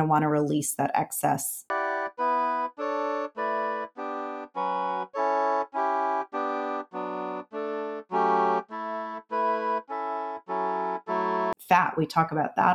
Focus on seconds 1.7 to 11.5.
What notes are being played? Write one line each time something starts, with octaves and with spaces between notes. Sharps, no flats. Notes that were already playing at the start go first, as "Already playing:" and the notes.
Already playing: E4 G4 D5 F#5
B3 E4 B4
D4 A4 C#5
A3 E4 B4 D5
B3 D4 G4
F#3 C#4 F#4 B4
C#4 E4 A4 C#5
C#4 E4 G4
B3 D4 G4
F#3 B3 D4
A3 D4 A4
F#3 A3 C#4 G4
A3 E4 A4
A3 E4 B4
C#4 E4 A4 E5
F#3 C#4 E4 A4
F#3 A3 E4 A4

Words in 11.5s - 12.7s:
fat. We talk about that